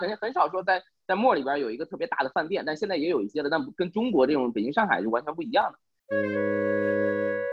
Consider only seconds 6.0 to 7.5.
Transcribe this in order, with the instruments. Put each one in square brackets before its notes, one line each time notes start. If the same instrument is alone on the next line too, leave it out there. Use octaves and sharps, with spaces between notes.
[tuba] G#2 [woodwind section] C#5
[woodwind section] C5
B4 C#5